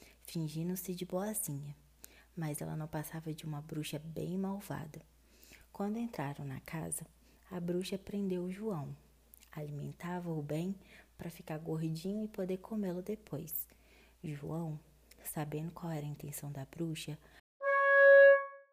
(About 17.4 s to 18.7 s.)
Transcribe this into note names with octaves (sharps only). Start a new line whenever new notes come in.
C#5